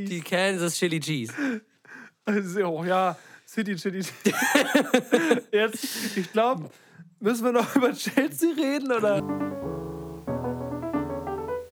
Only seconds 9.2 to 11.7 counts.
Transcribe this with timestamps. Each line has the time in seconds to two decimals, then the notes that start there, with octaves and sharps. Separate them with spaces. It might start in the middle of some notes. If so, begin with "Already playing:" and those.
Already playing: G2 D3
9.29 D4
9.40 D4
9.51 C#4
9.62 D2 C#3 E3
10.27 E2 B2 C#4
10.44 B3
10.60 C#4
10.71 D4
10.82 E4
10.93 E2 D3 D4
11.10 C#4
11.27 G4
11.38 A4
11.48 B4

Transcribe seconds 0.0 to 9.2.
Die Kansas Chili Cheese. Also, oh, ja, City Chili Cheese. Jetzt, ich glaube, müssen wir noch über Chelsea reden, oder?